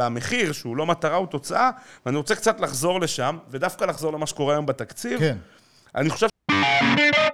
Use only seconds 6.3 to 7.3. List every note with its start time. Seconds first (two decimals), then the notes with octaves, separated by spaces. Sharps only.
6.50 D4 G4
6.63 F5 G#5
6.81 A#2 C#3
6.98 D4
7.13 D4 D#5